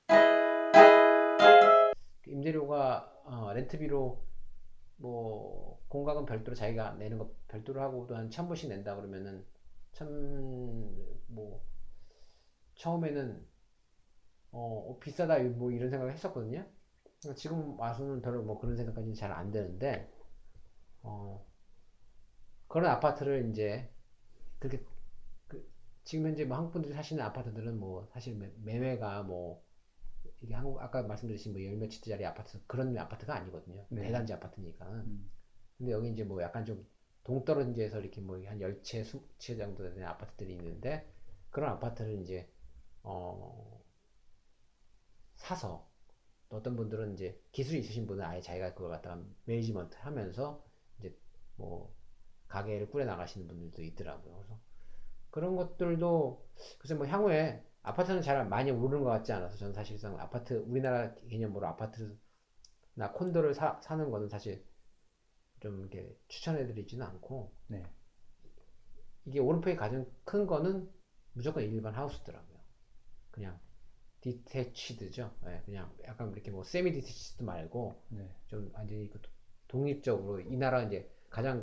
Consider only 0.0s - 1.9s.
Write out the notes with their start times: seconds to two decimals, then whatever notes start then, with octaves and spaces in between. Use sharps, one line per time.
0.09 E4 G#4 B4 D#5
0.74 E4 G#4 B4 D#5 G5
1.39 G#4 C5 D#5 F5
1.61 E5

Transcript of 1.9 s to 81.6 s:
임대료가 어, 렌트비로 뭐 공각은 별도로 자기가 내는 거 별도로 하고도 한천 불씩 낸다 그러면은 참뭐 처음에는 어 비싸다 뭐 이런 생각을 했었거든요. 그러니까 지금 와서는 별로 뭐 그런 생각까지는 잘안 되는데 어 그런 아파트를 이제 그렇게 그 지금 현재 뭐 한국 분들이 사시는 아파트들은 뭐 사실 매- 매매가 뭐 이게 한국 아까 말씀드린 뭐 열몇 채짜리 아파트 그런 아파트가 아니거든요. 네. 대단지 아파트니까. 음. 근데 여기 이제 뭐 약간 좀 동떨어진지에서 이렇게 뭐한 10채, 20채 정도 되는 아파트들이 있는데 그런 아파트를 이제 어 사서 또 어떤 분들은 이제 기술이 있으신 분은 아예 자기가 그걸 갖다가 매니지먼트 하면서 뭐 가게를 꾸려 나가시는 분들도 있더라고요. 그래서 그런 것들도 글쎄 뭐 향후에 아파트는 잘 많이 오르는 것 같지 않아서 저는 사실상 아파트 우리나라 개념으로 아파트나 콘도를 사, 사는 거는 사실 좀 이렇게 추천해드리지는 않고 네. 이게 오른쪽이 가장 큰 거는 무조건 일반 하우스더라고요. 그냥 디테치드죠. 예, 그냥 약간 이렇게 뭐 세미 디테치드 말고 네. 좀 완전히 그 독립적으로 이 나라 이제 가장